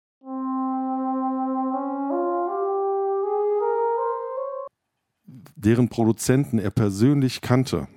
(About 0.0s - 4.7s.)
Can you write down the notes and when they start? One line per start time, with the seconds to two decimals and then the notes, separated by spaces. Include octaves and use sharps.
0.24 C4
1.73 C#4
2.11 F4
2.48 G4
3.23 G#4
3.61 A#4
3.98 C5
4.37 C#5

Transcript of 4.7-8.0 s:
deren Produzenten er persönlich kannte.